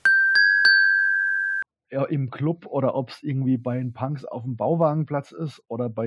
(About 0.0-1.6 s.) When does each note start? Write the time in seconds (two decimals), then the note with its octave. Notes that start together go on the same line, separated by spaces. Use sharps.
0.05 G6
0.35 G#6
0.65 G6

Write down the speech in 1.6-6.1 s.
im Club oder ob es irgendwie bei den Punks auf dem Bauwagenplatz ist oder bei